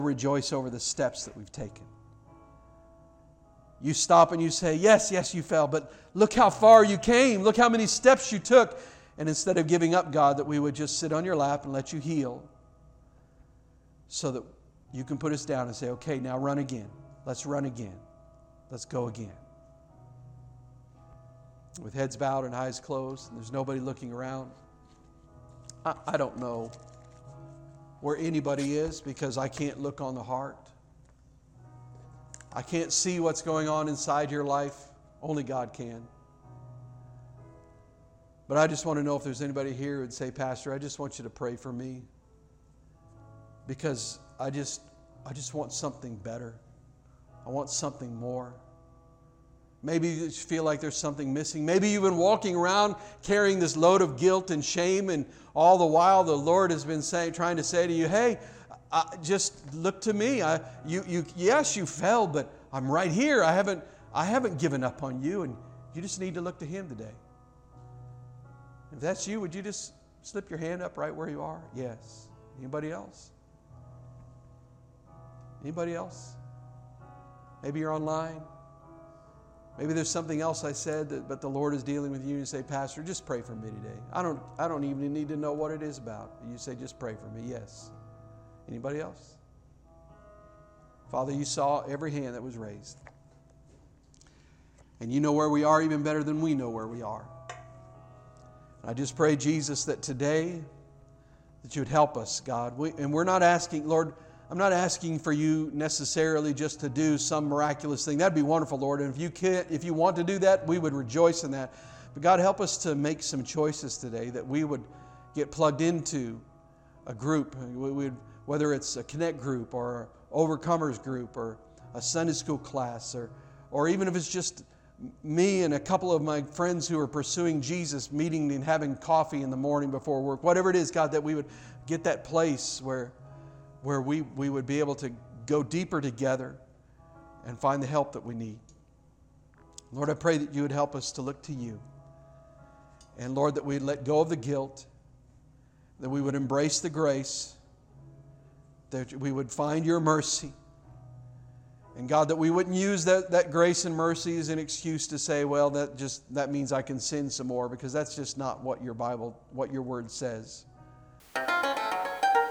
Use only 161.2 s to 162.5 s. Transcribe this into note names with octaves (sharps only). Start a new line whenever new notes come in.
C3
F4
C#4
A3
F#3
C#5
G5
A#4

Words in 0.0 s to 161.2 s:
rejoice over the steps that we've taken. You stop and you say, Yes, yes, you fell, but look how far you came. Look how many steps you took. And instead of giving up, God, that we would just sit on your lap and let you heal so that you can put us down and say, okay, now run again. Let's run again. Let's go again. With heads bowed and eyes closed, and there's nobody looking around. I, I don't know where anybody is because I can't look on the heart. I can't see what's going on inside your life. Only God can. But I just want to know if there's anybody here who would say, Pastor, I just want you to pray for me because I just, I just want something better. I want something more. Maybe you feel like there's something missing. Maybe you've been walking around carrying this load of guilt and shame, and all the while the Lord has been saying, trying to say to you, "Hey, I, just look to me. I, you, you, yes, you fell, but I'm right here. I haven't, I haven't given up on you, and you just need to look to Him today." If that's you, would you just slip your hand up right where you are? Yes. Anybody else? Anybody else? Maybe you're online. Maybe there's something else I said that, but the Lord is dealing with you and you say, Pastor, just pray for me today. I don't, I don't even need to know what it is about. You say, just pray for me. Yes. Anybody else? Father, you saw every hand that was raised. And you know where we are even better than we know where we are. And I just pray, Jesus, that today that you would help us, God. We, and we're not asking, Lord, I'm not asking for you necessarily just to do some miraculous thing. That'd be wonderful, Lord. And if you can if you want to do that, we would rejoice in that. But God, help us to make some choices today that we would get plugged into a group. We would, whether it's a connect group or overcomers group or a Sunday school class or or even if it's just me and a couple of my friends who are pursuing Jesus meeting and having coffee in the morning before work. Whatever it is, God, that we would get that place where, where we, we would be able to go deeper together and find the help that we need. Lord, I pray that you would help us to look to you. And Lord, that we'd let go of the guilt, that we would embrace the grace, that we would find your mercy. And God, that we wouldn't use that, that grace and mercy as an excuse to say, well, that just that means I can sin some more, because that's just not what your Bible, what your word says.